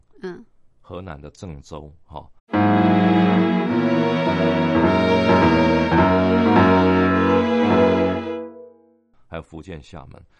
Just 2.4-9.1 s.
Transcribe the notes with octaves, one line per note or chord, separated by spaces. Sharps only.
G#2 F#3 A#3 E4 G#4
A#2 E3 B3 E4 A#4 C#5
F#2
E2
F#2 A#2 G#3 D#4 A#4 C#5
F#2
E2
E2
F#2 A#3 D#4 F#4 A#4
G#2
F#2
A#3 E4 G#4 B4
G#2
F#2